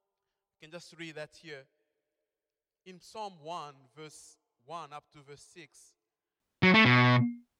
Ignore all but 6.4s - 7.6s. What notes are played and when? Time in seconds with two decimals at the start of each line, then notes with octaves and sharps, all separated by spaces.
6.63 F#3
6.74 A3
6.85 B2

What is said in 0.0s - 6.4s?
can just read that here. In Psalm 1, verse 1 up to verse 6,